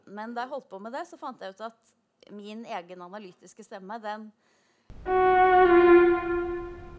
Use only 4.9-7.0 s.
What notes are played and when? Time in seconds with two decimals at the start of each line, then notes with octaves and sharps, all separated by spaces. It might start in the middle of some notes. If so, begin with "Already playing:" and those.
5.08 F#4
5.65 F4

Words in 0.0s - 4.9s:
Men da jeg holdt på med det, så fant jeg ut at min egen analytiske stemme den eh,